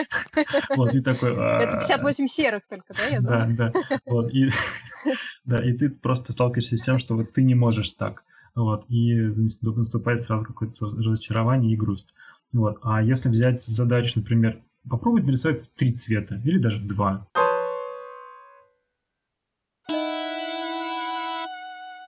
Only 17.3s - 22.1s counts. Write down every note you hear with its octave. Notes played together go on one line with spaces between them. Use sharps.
B4 C#5 A5 C6 D#6 G6
D#4 E4 D#5 F#5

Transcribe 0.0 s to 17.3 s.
Вот, и такой... Это 58 а, серых только, да, я Да, да. Вот, и, да, и ты просто сталкиваешься с тем, что вот ты не можешь так. Вот, и наступает сразу какое-то разочарование и грусть. Вот. А если взять задачу, например, попробовать нарисовать в три цвета или даже в два.